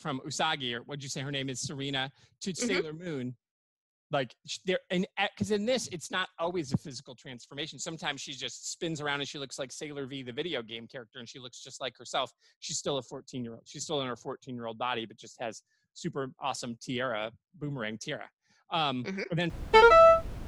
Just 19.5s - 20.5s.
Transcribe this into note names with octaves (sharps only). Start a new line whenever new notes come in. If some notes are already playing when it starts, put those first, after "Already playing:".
A4
A#4
E5